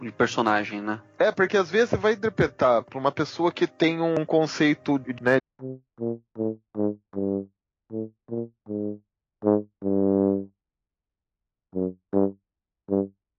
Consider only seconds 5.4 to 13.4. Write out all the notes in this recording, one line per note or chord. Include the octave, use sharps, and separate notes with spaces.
C3
A#2
A2
G#2
G2
A2
A#2
G#2
G#2
G2
F#2
G2
G2